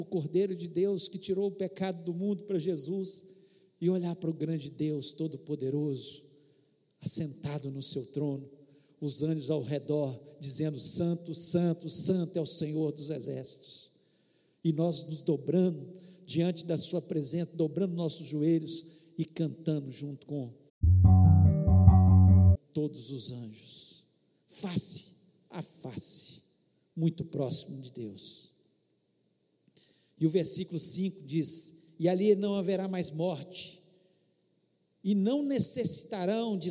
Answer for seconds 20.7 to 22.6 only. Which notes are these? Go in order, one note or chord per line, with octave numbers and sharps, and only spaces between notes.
F#2
F#2
D#3
G3
F#2
F#2
F#2
G3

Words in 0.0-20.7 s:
o Cordeiro de Deus que tirou o pecado do mundo para Jesus e olhar para o grande Deus Todo-Poderoso, assentado no seu trono, os anjos ao redor, dizendo: Santo, Santo, Santo é o Senhor dos exércitos. E nós nos dobrando diante da Sua presença, dobrando nossos joelhos e cantando junto com